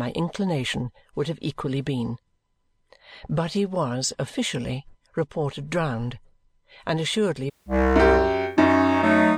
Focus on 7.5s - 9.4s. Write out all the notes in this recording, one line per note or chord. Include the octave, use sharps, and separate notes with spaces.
C2
F#2 G4
F#2 C#4 D#4
F#3 A3 D#4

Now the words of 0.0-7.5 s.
my inclination would have equally been. But he was, officially, reported drowned, and assuredly